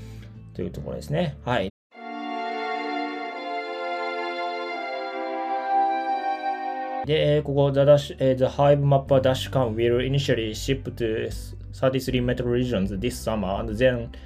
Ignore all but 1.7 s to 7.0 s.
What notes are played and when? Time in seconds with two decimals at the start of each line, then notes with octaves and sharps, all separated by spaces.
1.95 A#3 D4 F#4 A4 F5
3.36 C4 F4 A4 F5
4.76 C4 E4 G4
5.46 G5
6.17 C4 D#4 F#4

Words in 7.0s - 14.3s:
で、ここ、The, Dash, the Hive Mapper Dash Cam will initially ship to 33 metro regions this summer and then